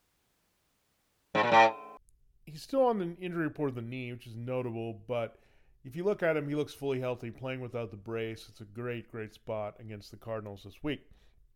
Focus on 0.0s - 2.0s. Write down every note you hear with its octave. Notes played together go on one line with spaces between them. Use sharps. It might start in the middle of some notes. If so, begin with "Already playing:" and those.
G#2
A#2
A2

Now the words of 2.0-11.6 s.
he's still on the injury report of the knee, which is notable. But if you look at him, he looks fully healthy, playing without the brace. It's a great, great spot against the Cardinals this week.